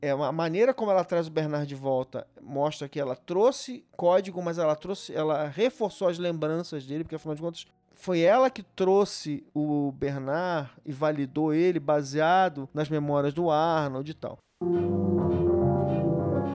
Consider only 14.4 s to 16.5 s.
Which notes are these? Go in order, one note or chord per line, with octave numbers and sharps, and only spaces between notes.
F3
G2
G2
F3
F2
F2
G3
C#3
G3
E3
E3
G2
C#4